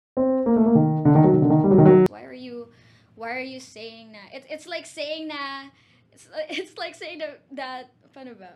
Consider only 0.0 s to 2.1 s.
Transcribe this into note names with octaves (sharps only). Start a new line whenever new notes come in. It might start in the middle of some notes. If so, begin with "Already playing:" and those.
C4
A#3
A3
A#3
D#3
D3
D#3
F#3
D#3
D3
D#3
G3
F#3
D#3
F#3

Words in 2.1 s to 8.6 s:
Why are you why are you saying na it's it's like saying na it's it's like saying that that paano ba?